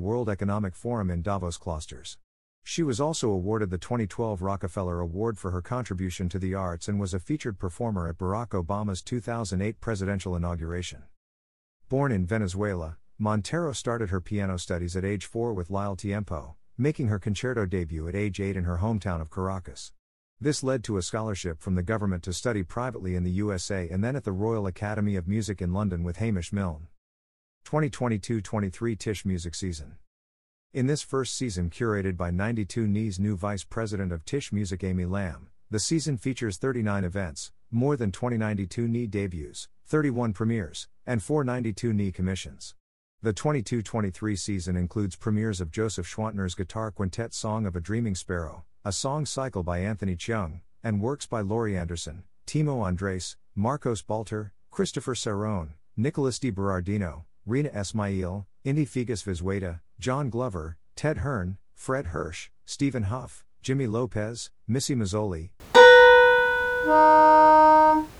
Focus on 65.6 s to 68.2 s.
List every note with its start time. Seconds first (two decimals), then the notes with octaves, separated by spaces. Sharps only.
65.75 B4 A#5
66.86 D#4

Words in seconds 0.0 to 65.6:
World Economic Forum in Davos Klosters. She was also awarded the 2012 Rockefeller Award for her contribution to the arts and was a featured performer at Barack Obama's 2008 presidential inauguration. Born in Venezuela, Montero started her piano studies at age 4 with Lyl Tiempo, making her concerto debut at age 8 in her hometown of Caracas. This led to a scholarship from the government to study privately in the USA and then at the Royal Academy of Music in London with Hamish Milne. 2022 23 Tisch Music Season in this first season, curated by 92NY's new vice president of Tisch Music Amy Lamb, the season features 39 events, more than 20 92NY debuts, 31 premieres, and 4 92NY commissions. The 22 23 season includes premieres of Joseph Schwantner's guitar quintet Song of a Dreaming Sparrow, a song cycle by Anthony Cheung, and works by Laurie Anderson, Timo Andres, Marcos Balter, Christopher Cerrone, Nicholas Di Berardino, Reena Esmail, Inti Figgis-Vizueta, John Glover, Ted Hearne, Fred Hersch, Stephen Hough, Jimmy Lopez, Missy Mazzoli,